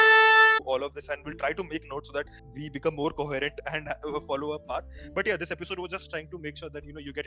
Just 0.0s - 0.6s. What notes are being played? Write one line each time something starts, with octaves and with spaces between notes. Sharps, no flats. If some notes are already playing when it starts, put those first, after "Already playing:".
Already playing: A4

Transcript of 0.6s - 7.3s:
all of this, and we'll try to make notes so that we become more coherent and follow a path. But yeah, this episode was just trying to make sure that you know you get